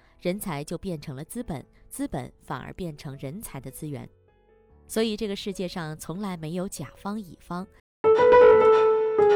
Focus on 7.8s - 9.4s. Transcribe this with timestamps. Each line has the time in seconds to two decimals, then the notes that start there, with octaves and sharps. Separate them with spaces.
8.04 A4
8.18 B4
8.32 B4
8.41 A4
8.51 B4
8.61 A4
9.18 G#4